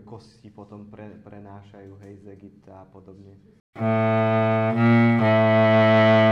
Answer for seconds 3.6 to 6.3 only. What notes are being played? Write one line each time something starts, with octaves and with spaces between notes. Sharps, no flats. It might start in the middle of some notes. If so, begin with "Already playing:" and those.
A2
A#2
A2